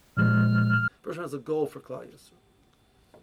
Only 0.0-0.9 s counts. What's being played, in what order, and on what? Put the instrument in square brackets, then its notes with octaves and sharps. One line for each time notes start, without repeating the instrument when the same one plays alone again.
[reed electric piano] A#2 F3 G#3 [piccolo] F6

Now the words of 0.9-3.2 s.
Bershom has a goal for Klai